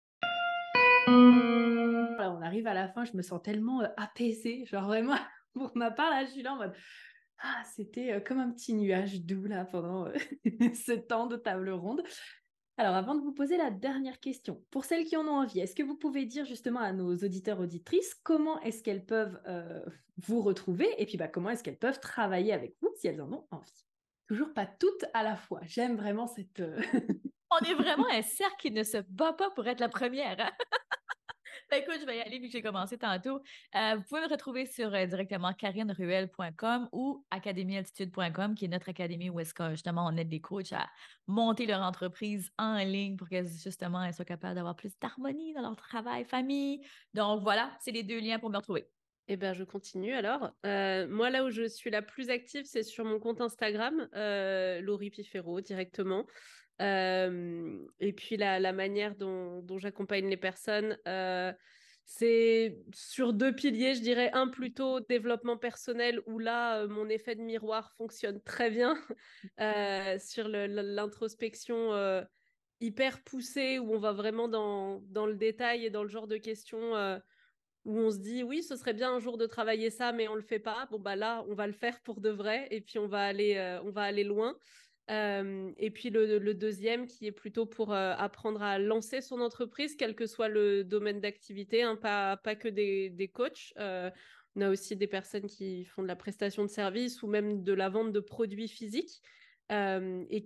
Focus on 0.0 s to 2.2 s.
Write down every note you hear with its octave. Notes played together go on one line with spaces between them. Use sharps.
F5
B4
B3
A#3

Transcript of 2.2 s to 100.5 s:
là on arrive à la fin, je me sens tellement euh, apaisée, genre vraiment pour ma part là, je suis là en mode ah c'était euh, comme un petit nuage doux là pendant euh, ce temps de table ronde. Alors avant de vous poser la dernière question, pour celles qui en ont envie, est-ce que vous pouvez dire justement à nos auditeurs auditrices comment est-ce qu'elles peuvent vous retrouver et puis bah, comment est-ce qu'elles peuvent travailler avec vous si elles en ont envie? Toujours pas toutes à la fois. J'aime vraiment cette. Euh, On est vraiment un cercle qui ne se bat pas pour être la première. Hein? Ben, écoute, je vais y aller vu que j'ai commencé tantôt. Euh, vous pouvez me retrouver sur euh, directement karineruel.com ou academyaltitude.com, qui est notre académie où est-ce que justement on aide des coachs à monter leur entreprise en ligne pour qu'elles justement elles soient capables d'avoir plus d'harmonie dans leur travail, famille. Donc voilà, c'est les deux liens pour me retrouver. Eh bien, je continue alors. Euh, moi, là où je suis la plus active, c'est sur mon compte Instagram, Laurie Pifero, directement. Euh, et puis la, manière dont, dont j'accompagne les personnes, euh, c'est sur deux piliers, je dirais. Un plutôt développement personnel, où là, euh, mon effet de miroir fonctionne très bien sur l'introspection hyper poussée, où on va vraiment dans, dans le détail et dans le genre de questions où on se dit oui, ce serait bien un jour de travailler ça, mais on le fait pas. Bon bah là, on va le faire pour de vrai, et puis on va aller, on va aller loin. Euh, et puis le, deuxième qui est plutôt pour euh, apprendre à lancer son entreprise, quel que soit le domaine d'activité, hein, pas, pas que des, des coachs. Euh, on a aussi des personnes qui font de la prestation de services ou même de la vente de produits physiques et